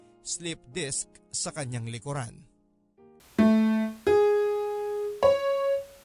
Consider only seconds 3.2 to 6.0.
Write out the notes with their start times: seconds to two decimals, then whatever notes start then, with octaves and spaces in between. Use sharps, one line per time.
3.39 A3
4.07 G#4
5.23 C#5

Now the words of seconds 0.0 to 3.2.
slip disc sa kanyang likuran.